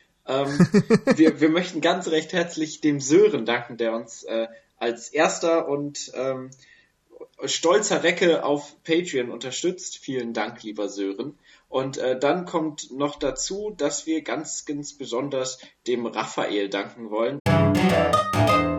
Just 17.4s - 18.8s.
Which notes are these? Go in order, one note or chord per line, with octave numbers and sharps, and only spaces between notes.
G2 C#3 E3
F3 F#3
F2 D3 E3
D#5
D2 A2 A#3
E2 C5 D#5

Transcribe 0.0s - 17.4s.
Ähm, wir, wir möchten ganz recht herzlich dem Sören danken, der uns äh, als erster und ähm, stolzer Recke auf Patreon unterstützt. Vielen Dank, lieber Sören. Und äh, dann kommt noch dazu, dass wir ganz, ganz besonders dem Raphael danken wollen.